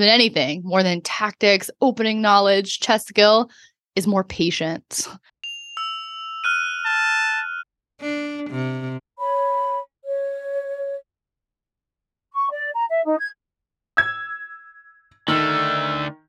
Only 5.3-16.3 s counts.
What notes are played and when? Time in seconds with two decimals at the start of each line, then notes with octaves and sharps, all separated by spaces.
5.44 F7
5.77 E6
6.44 F6 F#6 D#7
6.85 A5
8.01 D4
8.50 C3
9.18 C#5 B5
10.04 C#5
12.33 C#6
12.50 D5
12.74 A#5
12.89 E5
13.05 D#4
13.18 G#6
13.97 E6 G#6
15.28 D3 D#3 A3 E6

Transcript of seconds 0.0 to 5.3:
than anything, more than tactics, opening knowledge, chess skill, is more patience.